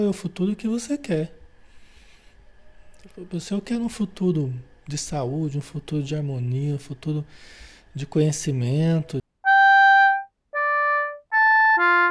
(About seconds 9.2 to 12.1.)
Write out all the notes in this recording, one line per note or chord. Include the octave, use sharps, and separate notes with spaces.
G5
D5
A5
F4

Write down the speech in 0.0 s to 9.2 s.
é o futuro que você quer. Se eu quero um futuro de saúde, um futuro de harmonia, um futuro de conhecimento,